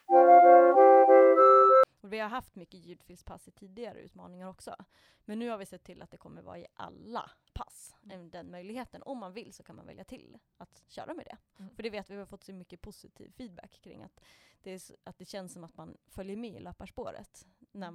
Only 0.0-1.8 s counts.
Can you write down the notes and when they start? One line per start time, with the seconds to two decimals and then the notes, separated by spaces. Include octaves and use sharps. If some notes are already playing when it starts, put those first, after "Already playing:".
0.09 C#4 F4 C5 G5
0.25 F5
0.40 C#4 F4 C5
0.72 E4 G4 C5 G5
1.04 E4 G4 C5
1.36 G4 C5 E6
1.68 C5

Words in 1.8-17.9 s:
Och vi har haft mycket ljudfilspass i tidigare utmaningar också. Men nu har vi sett till att det kommer vara i alla pass, mm. den möjligheten. Om man vill så kan man välja till att köra med det. Mm. För det vet vi, vi har fått så mycket positiv feedback kring att det, är, att det känns som att man följer med i löparspåret när mm.